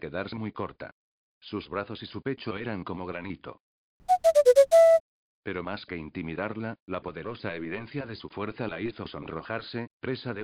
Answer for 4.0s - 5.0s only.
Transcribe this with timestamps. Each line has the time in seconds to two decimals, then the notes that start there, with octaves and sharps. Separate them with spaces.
4.09 F#5
4.24 E5
4.35 D5
4.46 B4
4.56 C#5
4.72 E5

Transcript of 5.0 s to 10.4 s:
Pero más que intimidarla, la poderosa evidencia de su fuerza la hizo sonrojarse, presa de